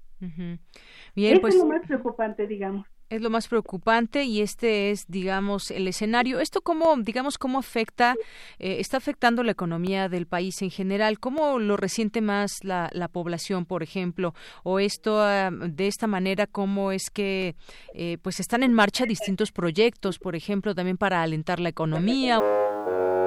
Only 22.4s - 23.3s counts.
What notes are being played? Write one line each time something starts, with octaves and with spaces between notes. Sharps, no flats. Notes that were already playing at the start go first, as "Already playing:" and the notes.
Already playing: G#2
F#2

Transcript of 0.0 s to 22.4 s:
Bien, Eso pues, es lo más preocupante, digamos es lo más preocupante y este es, digamos, el escenario. ¿Esto cómo, digamos, cómo afecta, eh, está afectando la economía del país en general? ¿Cómo lo resiente más la, la población, por ejemplo? ¿O esto, de esta manera, cómo es que, eh, pues, están en marcha distintos proyectos, por ejemplo, también para alentar la economía?